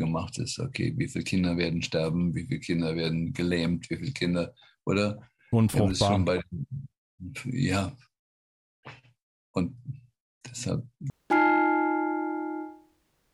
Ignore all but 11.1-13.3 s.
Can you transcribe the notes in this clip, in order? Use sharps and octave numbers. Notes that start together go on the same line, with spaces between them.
D#4 F4 G#5 A5 F6 C7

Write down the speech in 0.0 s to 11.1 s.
gemacht ist, okay, wie viele Kinder werden sterben, wie viele Kinder werden gelähmt, wie viele Kinder, oder? Unfruchtbar. Bei, ja. Und deshalb